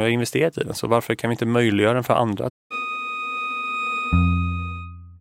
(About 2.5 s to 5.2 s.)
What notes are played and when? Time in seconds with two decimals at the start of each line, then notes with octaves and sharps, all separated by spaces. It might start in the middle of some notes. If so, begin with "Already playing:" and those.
2.72 D#6
4.13 F2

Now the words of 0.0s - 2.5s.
har investerat i den. Så varför kan vi inte möjliggöra den för andra